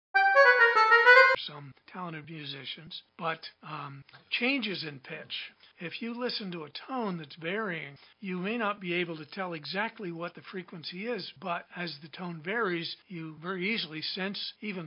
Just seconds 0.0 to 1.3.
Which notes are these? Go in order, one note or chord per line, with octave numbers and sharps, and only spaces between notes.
G5
C#5
B4
A#4
A4
A#4
B4
C5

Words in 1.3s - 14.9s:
some talented musicians, but um, changes in pitch. If you listen to a tone that's varying, you may not be able to tell exactly what the frequency is, but as the tone varies, you very easily sense even